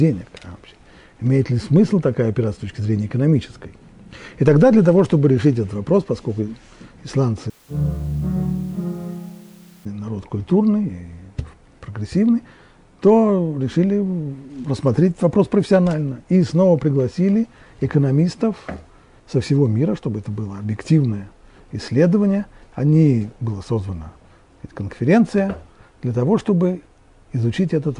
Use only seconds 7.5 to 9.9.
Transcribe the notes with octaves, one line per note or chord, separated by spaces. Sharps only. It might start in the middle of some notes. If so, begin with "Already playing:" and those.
D2 D3 F3
D#3 F#3
F3 G#3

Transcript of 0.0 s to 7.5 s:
денег. А вообще, имеет ли смысл такая операция с точки зрения экономической? И тогда для того, чтобы решить этот вопрос, поскольку исландцы